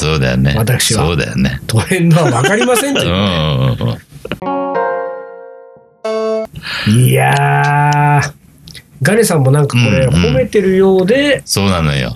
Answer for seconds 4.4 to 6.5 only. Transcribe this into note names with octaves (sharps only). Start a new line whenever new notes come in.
F#3 C#4
A#4 C5 F5
A3